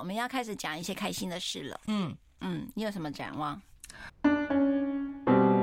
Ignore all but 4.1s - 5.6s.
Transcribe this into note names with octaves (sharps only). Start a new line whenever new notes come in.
D4
C#4
B2 G3 C4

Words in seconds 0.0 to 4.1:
我们要开始讲一些开心的事了。嗯嗯，你有什么展望？